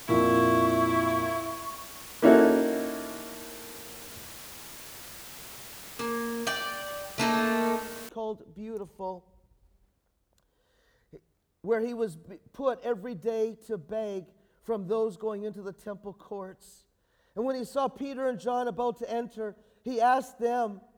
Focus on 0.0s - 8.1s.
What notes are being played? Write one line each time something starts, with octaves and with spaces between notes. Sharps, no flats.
F2 A#2 E4 C#6
A#3 C#4 D#4 E4 F#4 A4
A#3
D5 G5
A3 A#3 D#4 A4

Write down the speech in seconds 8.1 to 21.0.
called Beautiful, where he was put every day to beg from those going into the temple courts. And when he saw Peter and John about to enter, he asked them